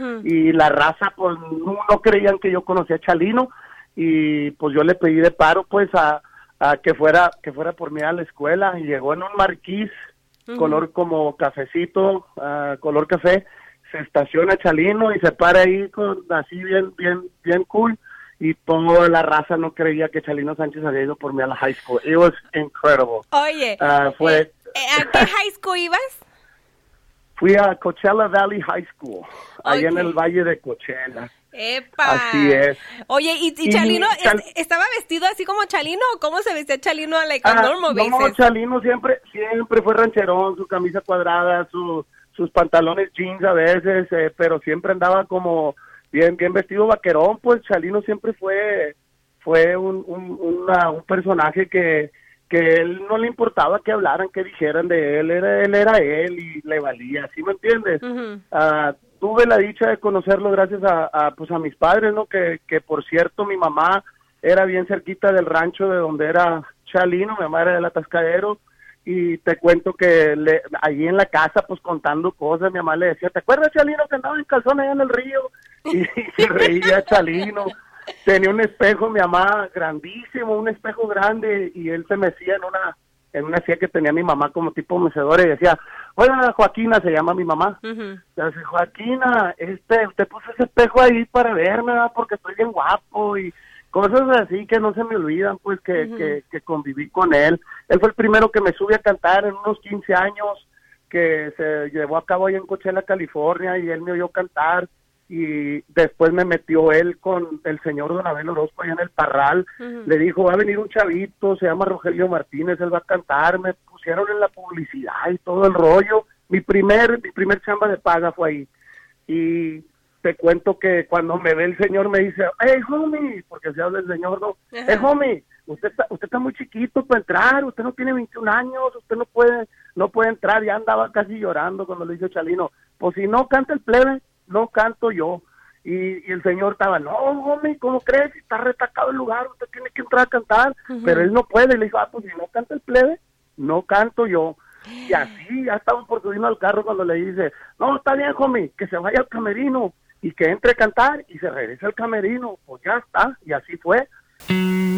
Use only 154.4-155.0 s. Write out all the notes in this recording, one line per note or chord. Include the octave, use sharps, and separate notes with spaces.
F#3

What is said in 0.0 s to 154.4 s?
Y la raza, pues no, no creían que yo conocía a Chalino y pues yo le pedí de paro, pues a, a que fuera que fuera por mí a la escuela y llegó en un marquís color como cafecito, ah, color café, se estaciona Chalino y se para ahí con así bien bien bien cool y toda la raza no creía que Chalino Sánchez había ido por mí a la high school. It was incredible. Oye, Ah, fue- eh, eh, ¿a qué high school ibas? Fui a Coachella Valley High School, ahí en el valle de Coachella. ¡Epa! Así es. Oye, ¿y, Chalino es- Chal- estaba vestido así como Chalino o cómo se vestía Chalino like, on Ah, normal no? Chalino siempre, siempre fue rancherón, su camisa cuadrada, su, sus pantalones jeans a veces, eh, pero siempre andaba como bien, bien vestido vaquerón, pues Chalino siempre fue, fue un, un, una- un personaje que, que él no le importaba que hablaran, que dijeran de él, era, él era él y le valía, ¿sí me entiendes? Tuve la dicha de conocerlo gracias a, pues a mis padres, ¿no? Que, que por cierto mi mamá era bien cerquita del rancho de donde era Chalino, mi mamá era del atascadero y te cuento que le, allí en la casa pues contando cosas, mi mamá le decía, ¿te acuerdas Chalino que andaba en calzón allá en el río? Y, se reía Chalino. Tenía un espejo, mi mamá, grandísimo, un espejo grande y él se mecía en una en una silla que tenía mi mamá como tipo mecedora y decía, hola Joaquina, se llama mi mamá. Le dice, Joaquina, este, usted puso ese espejo ahí para verme, ¿verdad? porque estoy bien guapo y cosas así que no se me olvidan, pues que, que, que conviví con él. Él fue el primero que me sube a cantar en unos 15 años que se llevó a cabo ahí en Coachella, California, y él me oyó cantar y después me metió él con el señor Don Abel Orozco allá en el Parral. Le dijo, va a venir un chavito, se llama Rogelio Martínez, él va a cantar. Pusieron en la publicidad y todo el rollo. Mi primer, mi primer chamba de paga fue ahí. Y te cuento que cuando me ve el señor me dice, hey, homie, porque se habla el señor, ¿no? Ajá. Hey, homie, usted está, usted está muy chiquito para entrar, usted no tiene 21 años, usted no puede, no puede entrar. Ya andaba casi llorando cuando le dice Chalino, pues si no canta el plebe, no canto yo. Y, y el señor estaba, no, homie, ¿cómo crees? Está retacado el lugar, usted tiene que entrar a cantar. Pero él no puede. Y le dijo, ah, pues si no canta el plebe, no canto yo. Y así, ya estaba por subirnos al carro cuando le dice, no, está bien, homie, que se vaya al camerino y que entre a cantar y se regrese al camerino. Pues ya está, y así fue.